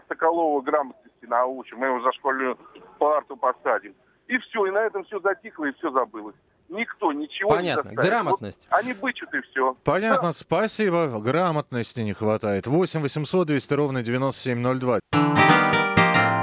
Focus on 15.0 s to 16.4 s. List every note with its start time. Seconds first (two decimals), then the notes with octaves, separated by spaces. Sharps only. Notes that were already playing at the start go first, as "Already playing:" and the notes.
15.13 D3 E3
15.35 C4 D#4 E4 G4 D#5
15.48 D#3 G3 B3 G4 F5
15.73 A#4 D5
15.97 F3 A#3 G4 C5 D#5 F5
16.14 A2 C4 F4 A#5